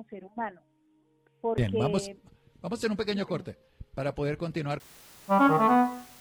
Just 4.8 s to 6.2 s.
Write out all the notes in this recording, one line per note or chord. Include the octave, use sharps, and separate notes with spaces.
G3
C#4
D#3
A3
B3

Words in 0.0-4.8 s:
ser humano. Bien, vamos, vamos a hacer un pequeño corte para poder continuar